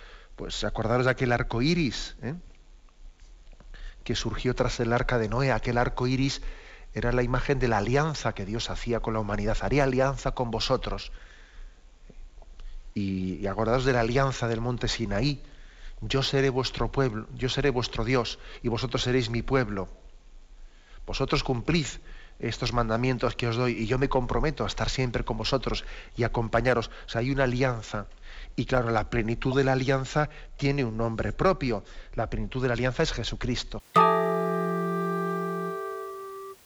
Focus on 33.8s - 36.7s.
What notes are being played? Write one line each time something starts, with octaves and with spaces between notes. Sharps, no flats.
F3 G4 A4 E5 G#5 A5 D6 D#6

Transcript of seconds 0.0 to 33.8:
Pues acordaros de aquel arco iris ¿eh? que surgió tras el arca de Noé, aquel arco iris era la imagen de la alianza que Dios hacía con la humanidad. Haría alianza con vosotros. Y, acordaos de la alianza del monte Sinaí. Yo seré vuestro pueblo, yo seré vuestro Dios y vosotros seréis mi pueblo. Vosotros cumplid estos mandamientos que os doy y yo me comprometo a estar siempre con vosotros y acompañaros. O sea, hay una alianza. Y claro, la plenitud de la alianza tiene un nombre propio. La plenitud de la alianza es Jesucristo.